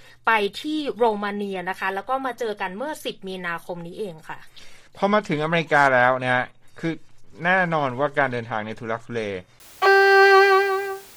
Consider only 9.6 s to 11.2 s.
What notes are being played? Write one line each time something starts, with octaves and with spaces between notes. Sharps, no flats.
G4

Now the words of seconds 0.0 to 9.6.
ไปที่โรมาเนียนะคะ แล้วก็มาเจอกันเมื่อ 10 มีนาคมนี้เองค่ะ พอมาถึงอเมริกาแล้วเนี่ยคือแน่นอนว่าการเดินทางในทุลักทุเล